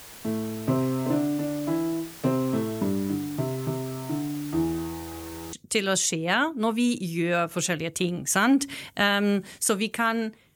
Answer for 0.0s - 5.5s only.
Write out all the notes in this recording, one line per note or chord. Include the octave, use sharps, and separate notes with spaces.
A2 A3
C3 C4
C4
D3 D4
D3 D4
E3 E4
C3 C4
A2 A3
G2 G3
D3
C3
C3
D3
E2 E3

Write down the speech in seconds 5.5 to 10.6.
til å skje når vi gjør forskjellige ting. sant? Um, så vi kan